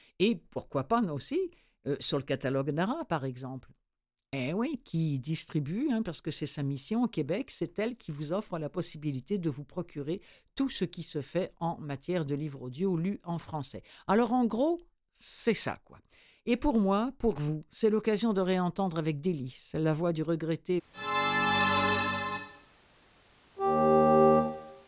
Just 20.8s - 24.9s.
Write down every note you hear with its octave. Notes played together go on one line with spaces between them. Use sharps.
G1 D4 G#4 C6 E6 A6
D#2 G4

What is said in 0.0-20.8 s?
Et pourquoi pas aussi euh, sur le catalogue Nara, par exemple. Eh oui, qui distribue, hein, parce que c'est sa mission au Québec, c'est elle qui vous offre la possibilité de vous procurer tout ce qui se fait en matière de livres audio lus en français. Alors en gros, c'est ça, quoi. Et pour moi, pour vous, c'est l'occasion de réentendre avec délice la voix du regretté